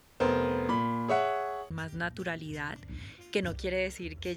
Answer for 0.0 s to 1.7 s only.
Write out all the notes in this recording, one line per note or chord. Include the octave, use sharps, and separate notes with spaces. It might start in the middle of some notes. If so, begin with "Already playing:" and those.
F1 B3 A#4 C5
A#2 B5
G#4 C#5 E5 F#5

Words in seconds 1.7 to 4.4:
más naturalidad, que no quiere decir que